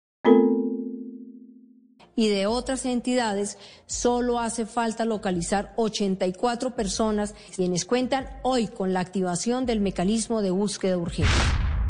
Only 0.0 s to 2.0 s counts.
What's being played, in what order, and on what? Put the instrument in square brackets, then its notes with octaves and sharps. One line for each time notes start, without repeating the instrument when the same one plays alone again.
[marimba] A3 B3 C4 F4 A4 A#4